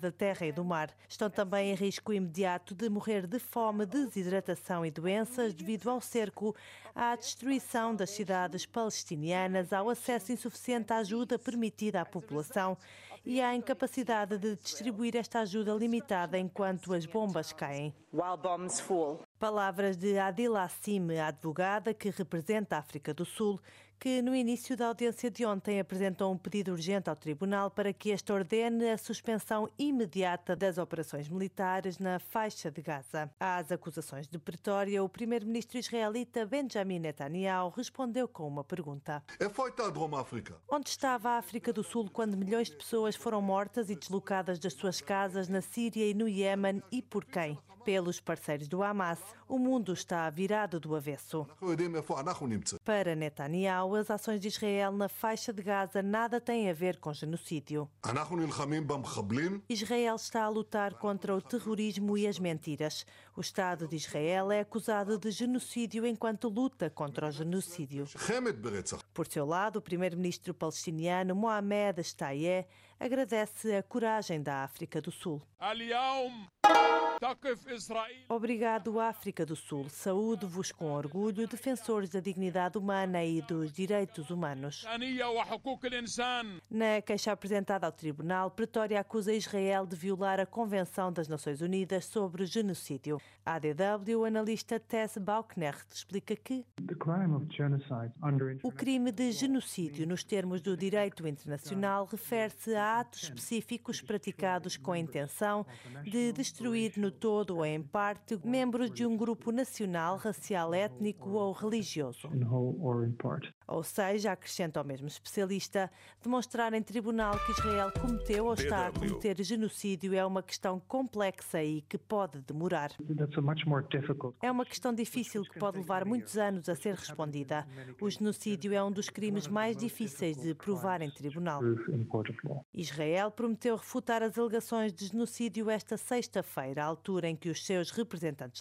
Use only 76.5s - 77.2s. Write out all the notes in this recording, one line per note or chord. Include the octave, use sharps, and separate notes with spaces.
G#4
E4
A#4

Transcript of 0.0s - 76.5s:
da terra e do mar. Estão também em risco imediato de morrer de fome, desidratação e doenças devido ao cerco, à destruição das cidades palestinianas, ao acesso insuficiente à ajuda permitida à população e à incapacidade de distribuir esta ajuda limitada enquanto as bombas caem. Palavras de Adil Assim, a advogada que representa a África do Sul, que no início da audiência de ontem apresentou um pedido urgente ao Tribunal para que este ordene a suspensão imediata das operações militares na faixa de Gaza. Às acusações de Pretória, o primeiro-ministro israelita Benjamin Netanyahu respondeu com uma pergunta. Onde estava a África do Sul quando milhões de pessoas foram mortas e deslocadas das suas casas na Síria e no Iémen e por quem? Pelos parceiros do Hamas. O mundo está virado do avesso. Para Netanyahu, as ações de Israel na faixa de Gaza nada têm a ver com genocídio. Israel está a lutar contra o terrorismo e as mentiras. O Estado de Israel é acusado de genocídio enquanto luta contra o genocídio. Por seu lado, o primeiro-ministro palestiniano Mohamed Shtayyeh agradece a coragem da África do Sul.